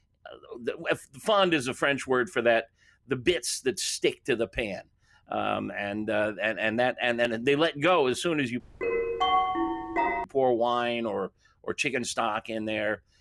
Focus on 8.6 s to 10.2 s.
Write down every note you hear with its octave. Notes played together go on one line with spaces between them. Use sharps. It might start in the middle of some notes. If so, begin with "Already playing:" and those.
F#4 A#4
F#5 C#6
E4
F#4 F5 A#5 D#6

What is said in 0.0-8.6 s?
Uh, fond is a French word for that, the bits that stick to the pan. Um, and uh, and and that and then they let go as soon as you